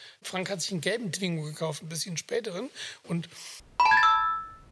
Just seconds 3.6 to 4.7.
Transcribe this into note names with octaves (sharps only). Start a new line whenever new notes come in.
B5
A5
G#6
A6
E6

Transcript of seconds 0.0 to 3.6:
Frank hat sich einen gelben Twingo gekauft, ein bisschen späteren. Und